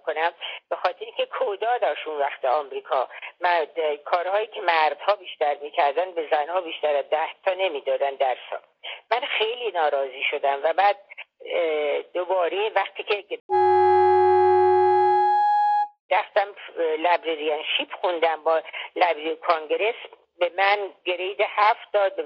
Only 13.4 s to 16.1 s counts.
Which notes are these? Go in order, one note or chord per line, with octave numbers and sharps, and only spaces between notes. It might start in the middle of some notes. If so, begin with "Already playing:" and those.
F#4 G#5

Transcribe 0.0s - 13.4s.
کنم به خاطر که کودا داشت اون وقت آمریکا کارهایی که مردها بیشتر می‌کردن به زنها بیشتر از ده تا نمی‌دادن درسا من خیلی ناراضی شدم و بعد دوباره وقتی که